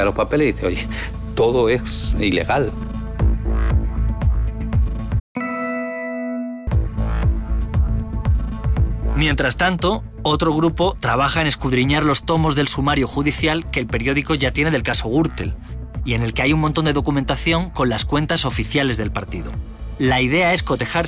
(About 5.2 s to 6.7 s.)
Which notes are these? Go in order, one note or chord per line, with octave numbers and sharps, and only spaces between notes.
B3 E5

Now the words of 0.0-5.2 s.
de los papeles y dice, oye, todo es ilegal.